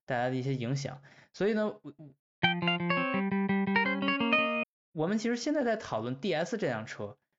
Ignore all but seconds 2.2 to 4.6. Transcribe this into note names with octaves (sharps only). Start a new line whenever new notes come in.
F3 G5
F3
F5
F3
C#5
C4
G3
G3
G3
G3
A#4
C#4 C5
C#4
C#5
A#3
D#5
A#3